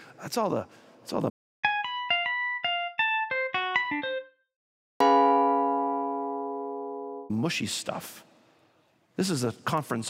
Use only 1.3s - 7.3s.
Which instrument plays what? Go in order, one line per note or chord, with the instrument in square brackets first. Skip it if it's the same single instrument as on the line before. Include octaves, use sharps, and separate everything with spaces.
[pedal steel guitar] G#5
B5
F5
B5
F5
A5
C5
F#4
B5
D4
C5
[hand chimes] C#4 G#4 B4 F5 G#5 B5